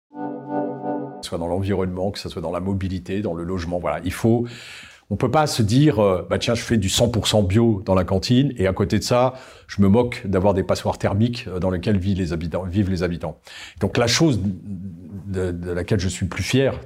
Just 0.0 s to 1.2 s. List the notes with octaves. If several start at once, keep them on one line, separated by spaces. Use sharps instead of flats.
C#3 G3 B3 D4
C#3 G3 B3 D4
C#3 G3 B3 D4